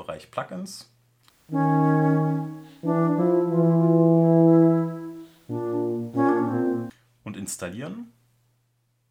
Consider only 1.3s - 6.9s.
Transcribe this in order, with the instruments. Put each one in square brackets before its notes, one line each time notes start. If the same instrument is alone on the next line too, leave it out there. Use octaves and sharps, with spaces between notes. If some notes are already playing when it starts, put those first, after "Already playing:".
[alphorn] D#3 [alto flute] C#4
[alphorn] E3 [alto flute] D4
[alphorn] F3 [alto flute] E4
[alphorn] E3 [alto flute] F4
[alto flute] E4
F4
E4
[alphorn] A#2 [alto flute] D4
[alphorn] A#2 [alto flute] C#4
[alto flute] D4
C#4
[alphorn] A#2 [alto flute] C4